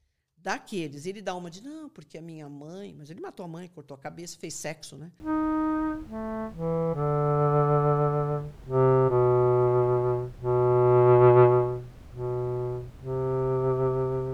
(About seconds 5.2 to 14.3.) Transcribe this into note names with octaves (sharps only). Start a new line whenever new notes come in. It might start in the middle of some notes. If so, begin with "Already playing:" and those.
D#4
A3
E3
D3
C3
B2
B2
B2
C3